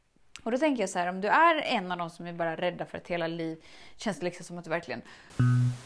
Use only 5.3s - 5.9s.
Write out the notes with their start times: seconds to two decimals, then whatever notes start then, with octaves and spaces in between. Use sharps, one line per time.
5.39 B2